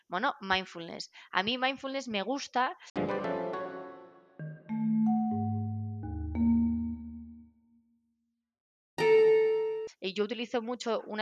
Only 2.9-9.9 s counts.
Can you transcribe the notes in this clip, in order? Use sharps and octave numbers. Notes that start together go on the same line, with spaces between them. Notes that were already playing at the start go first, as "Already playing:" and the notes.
A#1 G2 D3 F3 G#3
G3 B4 C5 D5
F3 C#4 A4 E5
F#4 C#5
D#3
A3
F#5
G#2
D#2
A#3
A4 A#5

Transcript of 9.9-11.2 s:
y yo utilizo mucho una